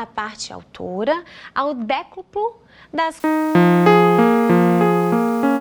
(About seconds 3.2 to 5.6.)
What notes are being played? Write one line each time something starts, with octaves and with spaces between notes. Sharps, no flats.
D#4
F3
G#4
A#3
F3
G#4
A#3
C#4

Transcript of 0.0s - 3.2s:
parte autora ao décuplo das